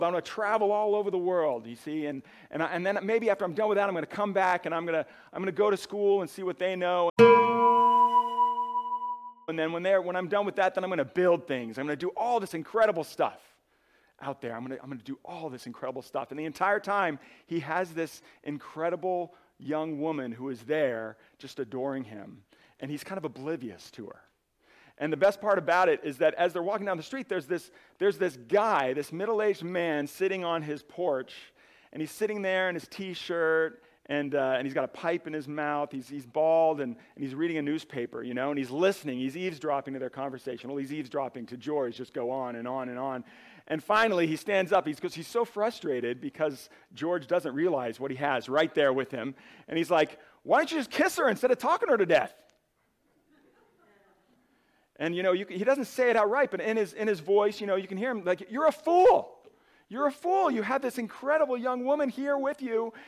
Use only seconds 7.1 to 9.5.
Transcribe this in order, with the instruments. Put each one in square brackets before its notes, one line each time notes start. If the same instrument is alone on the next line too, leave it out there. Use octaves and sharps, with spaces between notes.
[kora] A#3 [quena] B5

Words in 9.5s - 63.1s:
And then when, they're, when I'm done with that, then I'm going to build things. I'm going to do all this incredible stuff out there. I'm going to I'm going to do all this incredible stuff. And the entire time, he has this incredible young woman who is there just adoring him. And he's kind of oblivious to her. And the best part about it is that as they're walking down the street, there's this, there's this guy, this middle aged man, sitting on his porch. And he's sitting there in his t shirt and, uh, and he's got a pipe in his mouth. He's, he's bald, and, and he's reading a newspaper, you know, and he's listening. He's eavesdropping to their conversation. Well, he's eavesdropping to George, just go on and on and on. And finally, he stands up because he's, he's so frustrated because George doesn't realize what he has right there with him. And he's like, Why don't you just kiss her instead of talking her to death? And, you know, you, he doesn't say it outright, but in his, in his voice, you know, you can hear him like, You're a fool. You're a fool. You have this incredible young woman here with you,